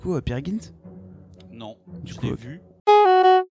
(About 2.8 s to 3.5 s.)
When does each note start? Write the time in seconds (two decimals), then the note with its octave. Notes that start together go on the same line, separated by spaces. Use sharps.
2.88 G#4
3.06 F#4
3.24 F#4